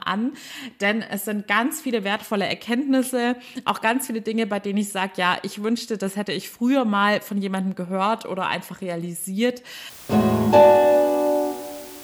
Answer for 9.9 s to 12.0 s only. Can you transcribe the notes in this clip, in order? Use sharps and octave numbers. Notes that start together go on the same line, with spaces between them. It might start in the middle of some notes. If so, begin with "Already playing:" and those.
E2 A2 G#3 A3 F#4 C#5
B3 D4 F#4 D5 G#5 A5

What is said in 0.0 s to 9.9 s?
an. Denn es sind ganz viele wertvolle Erkenntnisse, auch ganz viele Dinge, bei denen ich sage, ja, ich wünschte, das hätte ich früher mal von jemandem gehört oder einfach realisiert.